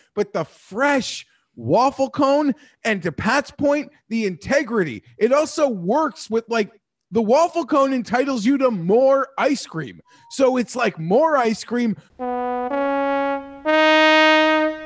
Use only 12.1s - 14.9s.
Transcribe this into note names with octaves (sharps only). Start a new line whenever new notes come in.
B3
C#4
D#4